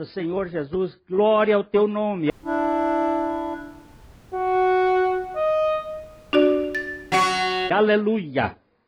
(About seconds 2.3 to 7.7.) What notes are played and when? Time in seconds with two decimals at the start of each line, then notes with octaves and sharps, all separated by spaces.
2.45 D4 E4
4.35 F#4
5.36 D#5
6.33 D4 F#4 D5
6.75 A6
7.12 F#3 F#4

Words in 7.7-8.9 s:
Aleluia.